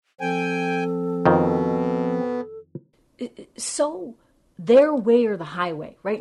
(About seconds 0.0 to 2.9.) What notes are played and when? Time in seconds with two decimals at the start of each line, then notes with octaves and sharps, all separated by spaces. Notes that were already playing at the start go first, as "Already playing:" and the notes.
0.21 F3 C4 A4 G5 G#5
1.26 F2 B2 D#3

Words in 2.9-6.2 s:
so their way or the highway, right?